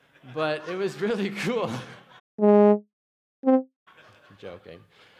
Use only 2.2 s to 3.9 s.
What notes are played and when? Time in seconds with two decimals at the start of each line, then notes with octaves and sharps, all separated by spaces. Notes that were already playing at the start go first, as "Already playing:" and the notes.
2.40 G#3
3.45 C4